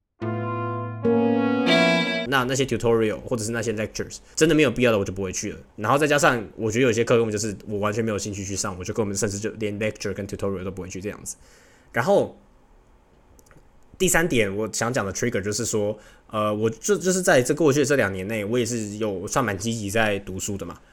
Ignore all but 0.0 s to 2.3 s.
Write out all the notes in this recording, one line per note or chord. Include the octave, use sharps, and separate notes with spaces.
A2 B3 E4 F4
A#3 B3 C#4
F3 E4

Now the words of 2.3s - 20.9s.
那那些 tutorial 或者是那些 lectures 真的没有必要的，我就不会去了。然后再加上我觉得有些课根本就是我完全没有兴趣去上，我就根本甚至就连 lecture 跟 tutorial 都不会去这样子。然后 第三点我想讲的 trigger 就是说，呃，我就就是在这过去的这两年内，我也是有算蛮积极在读书的嘛。